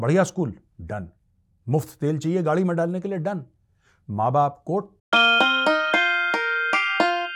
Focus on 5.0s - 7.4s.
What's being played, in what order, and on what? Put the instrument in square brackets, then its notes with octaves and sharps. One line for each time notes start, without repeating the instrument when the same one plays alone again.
[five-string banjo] A#3 [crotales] F6 D#7 G7
[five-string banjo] C4
D#4
[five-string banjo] F4 [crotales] G6 C7 D#7 G7
[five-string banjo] A#4
[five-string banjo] G4 [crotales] F6 C7 F7
[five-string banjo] F4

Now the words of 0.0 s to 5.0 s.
बढ़िया स्कूल? डन। मुफ़्त तेल चाहिए गाड़ी में डालने के लिए? डन। माँ बाप को